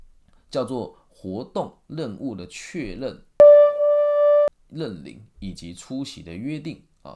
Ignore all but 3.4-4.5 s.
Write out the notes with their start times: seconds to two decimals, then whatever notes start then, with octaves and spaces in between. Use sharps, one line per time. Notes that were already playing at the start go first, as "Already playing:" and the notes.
Already playing: D5
3.77 D5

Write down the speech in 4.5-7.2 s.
认领以及出席的约定啊。